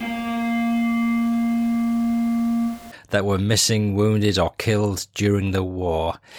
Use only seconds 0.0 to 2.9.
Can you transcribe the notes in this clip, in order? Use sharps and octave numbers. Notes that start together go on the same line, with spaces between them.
A#3 F5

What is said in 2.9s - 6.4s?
that were missing, wounded, or killed during the war.